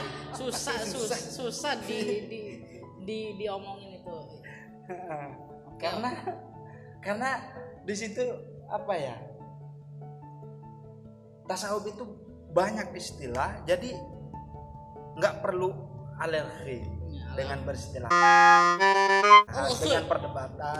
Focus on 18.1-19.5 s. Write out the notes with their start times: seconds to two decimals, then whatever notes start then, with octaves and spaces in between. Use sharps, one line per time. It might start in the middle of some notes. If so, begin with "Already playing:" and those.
Already playing: F3
18.22 G#5
18.79 G3
18.94 G3
19.08 G3
19.23 G#3
19.30 C6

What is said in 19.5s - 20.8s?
Oh, dengan perdebatan